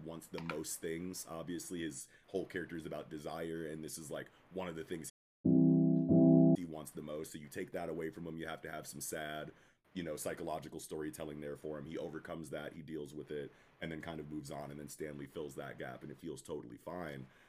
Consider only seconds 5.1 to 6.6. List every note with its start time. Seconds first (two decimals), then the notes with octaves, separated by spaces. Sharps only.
5.44 E3 G3 C4 E4
6.09 E3 G3 C4 E4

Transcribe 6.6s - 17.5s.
he wants the most. So you take that away from him you have to have some sad you know psychological storytelling there for him. He overcomes that he deals with it and then kind of moves on and then stanley fills that gap and it feels totally fine.